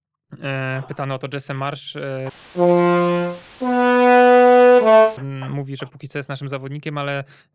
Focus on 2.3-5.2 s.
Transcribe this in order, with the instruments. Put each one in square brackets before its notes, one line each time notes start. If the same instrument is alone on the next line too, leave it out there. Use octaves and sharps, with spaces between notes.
[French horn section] F3
B3
A3